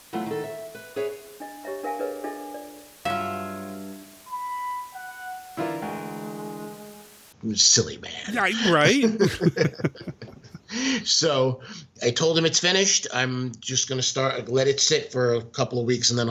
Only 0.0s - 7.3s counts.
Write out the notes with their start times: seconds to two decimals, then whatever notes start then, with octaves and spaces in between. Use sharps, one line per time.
0.13 E3 F#3 A3 B3 F4
0.26 D#3 A4
0.44 E5
0.75 B4
0.96 G#4 B4 C#5 E5
1.40 D4 D#5
1.64 G4 C#5 D#5 E5 A#5
1.83 D4 A#4 E5 F5 G#5 A5
1.99 D4 G#4 A#4 B4 C#5 D#5
2.24 D4 F4 G#4 A4 D#5 E5
2.54 D5
3.05 G2 F#3 F4 E5 F5
4.28 B5
4.95 F#5
5.57 D3 E3 E4 F4 A#4 D5
5.82 D2 G#3